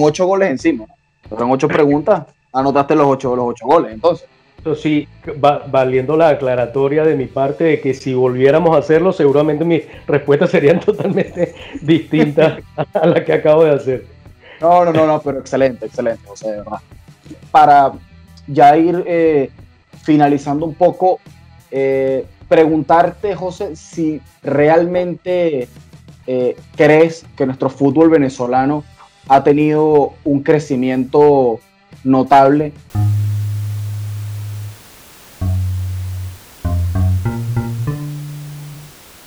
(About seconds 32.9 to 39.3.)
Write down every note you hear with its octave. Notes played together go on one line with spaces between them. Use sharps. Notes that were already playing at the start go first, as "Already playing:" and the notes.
G#2
F#2
F2
F#2
A#2
A#2
D3